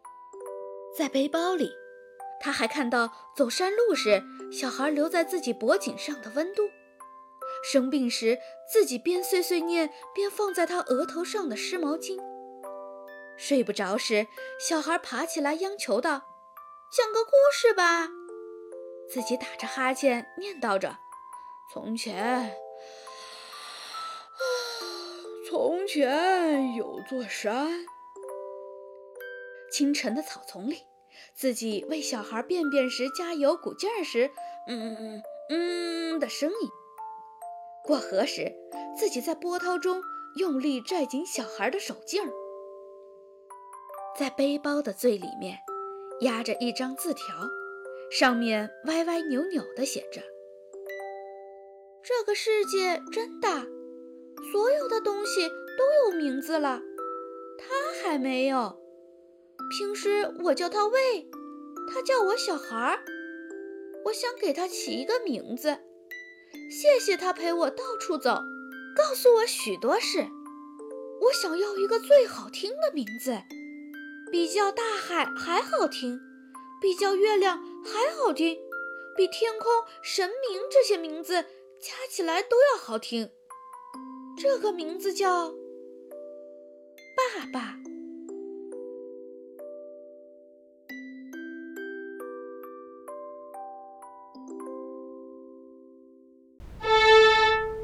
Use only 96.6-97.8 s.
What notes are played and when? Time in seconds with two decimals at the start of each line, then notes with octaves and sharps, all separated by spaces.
96.85 A4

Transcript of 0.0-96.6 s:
在背包里。他还看到走山路时，小孩留在自己脖颈上的温度；生病时，自己边碎碎念边放在他额头上的湿毛巾；睡不着时，小孩爬起来央求道：“讲个故事吧。”自己打着哈欠念叨着：“从前，从前有座山。”清晨的草丛里。自己为小孩便便时加油鼓劲儿时，嗯嗯嗯的声音；过河时，自己在波涛中用力拽紧小孩的手劲儿。在背包的最里面，压着一张字条，上面歪歪扭扭地写着：“这个世界真大，所有的东西都有名字了，他还没有。平时我叫他喂，他叫我小孩儿。我想给他起一个名字，谢谢他陪我到处走，告诉我许多事。我想要一个最好听的名字。”比叫大海还好听，比叫月亮还好听，比天空、神明这些名字加起来都要好听。这个名字叫爸爸。